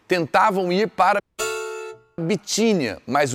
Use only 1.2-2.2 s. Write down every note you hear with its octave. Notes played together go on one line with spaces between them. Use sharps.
F#4 A4 E5 F5